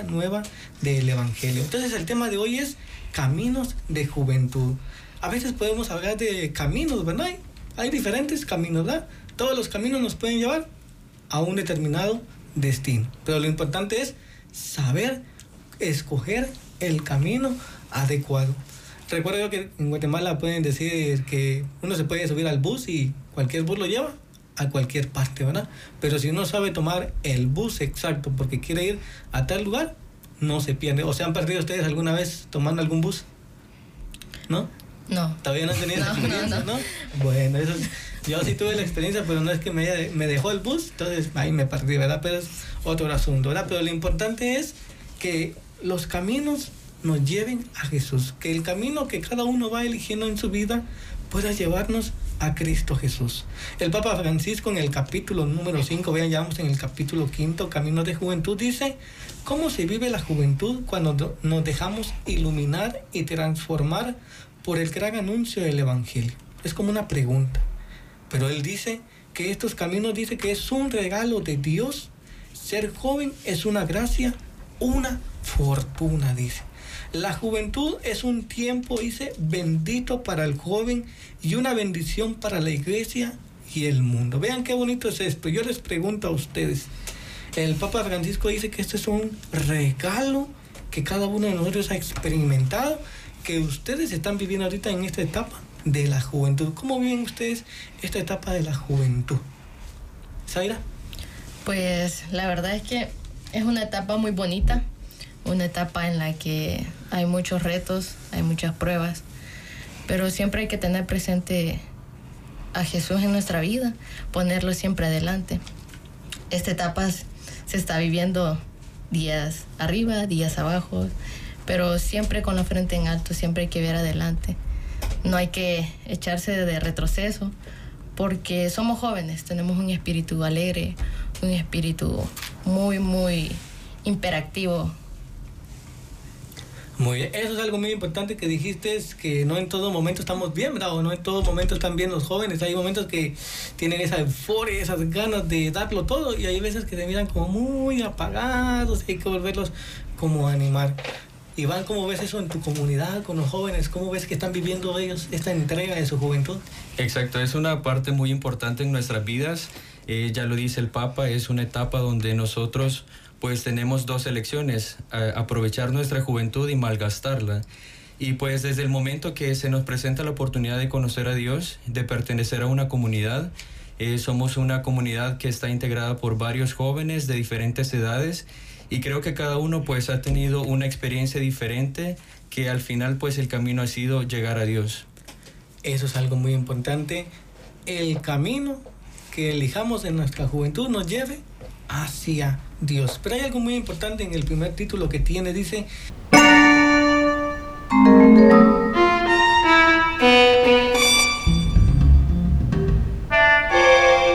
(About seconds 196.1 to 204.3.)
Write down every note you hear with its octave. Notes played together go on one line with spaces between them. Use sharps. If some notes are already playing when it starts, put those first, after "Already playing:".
D4 D5 F#5 A#5
G#3 C4 A#5 C#6
G3 C4 G#4 A#4 D#5
A3
G#4 A#4 C#5
F#3 A3 B3 C#4 D#6 E6
F4
A#5
E4
B3
B3
D6
E3
F1
G#2
C#3
C#2
B3
F3
C#2
B1
D#2
A1
D4 E5
F4 A#4 C5 C#5 G5 D6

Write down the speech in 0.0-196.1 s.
nueva del Evangelio. Entonces el tema de hoy es caminos de juventud. A veces podemos hablar de caminos, ¿verdad? Hay diferentes caminos, ¿verdad? Todos los caminos nos pueden llevar a un determinado destino. Pero lo importante es saber escoger el camino adecuado. Recuerdo que en Guatemala pueden decir que uno se puede subir al bus y cualquier bus lo lleva a cualquier parte, ¿verdad? Pero si uno sabe tomar el bus exacto porque quiere ir a tal lugar, no se pierde. ¿O se han perdido ustedes alguna vez tomando algún bus? ¿No? No. ¿Todavía no han tenido No, experiencia, no, no, no. Bueno, eso, yo sí tuve la experiencia, pero no es que me, me dejó el bus, entonces ahí me perdí, ¿verdad? Pero es otro asunto, ¿verdad? Pero lo importante es que los caminos nos lleven a Jesús, que el camino que cada uno va eligiendo en su vida pueda llevarnos a Cristo Jesús. El Papa Francisco en el capítulo número 5, vean, ya vamos en el capítulo quinto, Camino de Juventud, dice, ¿cómo se vive la juventud cuando nos dejamos iluminar y transformar por el gran anuncio del Evangelio? Es como una pregunta, pero él dice que estos caminos dice que es un regalo de Dios. Ser joven es una gracia, una fortuna, dice. La juventud es un tiempo, dice, bendito para el joven y una bendición para la iglesia y el mundo. Vean qué bonito es esto. Yo les pregunto a ustedes, el Papa Francisco dice que este es un regalo que cada uno de nosotros ha experimentado, que ustedes están viviendo ahorita en esta etapa de la juventud. ¿Cómo viven ustedes esta etapa de la juventud? Zaira. Pues la verdad es que es una etapa muy bonita, una etapa en la que hay muchos retos, hay muchas pruebas, pero siempre hay que tener presente a Jesús en nuestra vida, ponerlo siempre adelante. Esta etapa se está viviendo días arriba, días abajo, pero siempre con la frente en alto, siempre hay que ver adelante. No hay que echarse de retroceso, porque somos jóvenes, tenemos un espíritu alegre, un espíritu muy, muy imperactivo. Muy bien, eso es algo muy importante que dijiste, es que no en todo momento estamos bien, ¿verdad? O no en todo momento están bien los jóvenes, hay momentos que tienen esa euforia, esas ganas de darlo todo y hay veces que se miran como muy apagados y hay que volverlos como a animar. Iván, ¿cómo ves eso en tu comunidad con los jóvenes? ¿Cómo ves que están viviendo ellos esta entrega de su juventud? Exacto, es una parte muy importante en nuestras vidas. Eh, ya lo dice el Papa, es una etapa donde nosotros pues tenemos dos elecciones, aprovechar nuestra juventud y malgastarla. Y pues desde el momento que se nos presenta la oportunidad de conocer a Dios, de pertenecer a una comunidad, eh, somos una comunidad que está integrada por varios jóvenes de diferentes edades y creo que cada uno pues ha tenido una experiencia diferente que al final pues el camino ha sido llegar a Dios. Eso es algo muy importante. El camino que elijamos en nuestra juventud nos lleve hacia Dios. Pero hay algo muy importante en el primer título que tiene, dice,